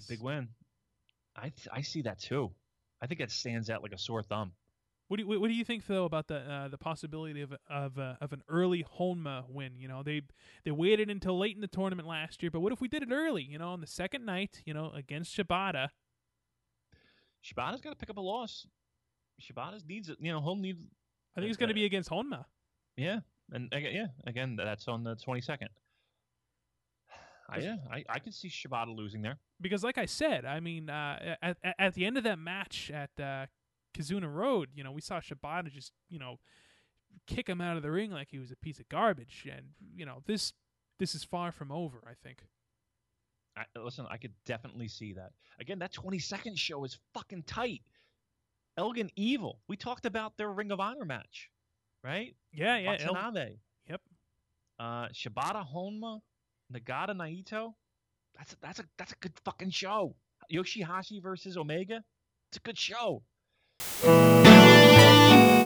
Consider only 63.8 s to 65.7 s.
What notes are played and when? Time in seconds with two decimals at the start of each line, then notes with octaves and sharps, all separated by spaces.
64.03 A#2 E3 G#3 B4
64.45 F#3 A3 D4
64.96 A2 B5
65.26 G#3 A#3 F#4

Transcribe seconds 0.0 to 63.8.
a big win. I I see that too. I think that stands out like a sore thumb. What do you, what do you think though about the uh, the possibility of of uh, of an early Honma win? You know they they waited until late in the tournament last year, but what if we did it early? You know on the second night, you know against Shibata. Shibata's got to pick up a loss. Shibata's needs it. You know, home needs. I think it's going to be against Honma. Yeah, and again, yeah, again, that's on the 22nd. I, yeah, I, I could see Shibata losing there. because like I said, I mean, uh, at, at at the end of that match at uh, Kizuna Road, you know, we saw Shibata just you know kick him out of the ring like he was a piece of garbage, and you know this this is far from over. I think. I, listen, I could definitely see that. Again, that 22nd show is fucking tight. Elgin Evil. We talked about their Ring of Honor match, right? Yeah, yeah, El- yep. Uh, Shibata Honma, Nagata Naito. That's a, that's a that's a good fucking show. Yoshihashi versus Omega. It's a good show.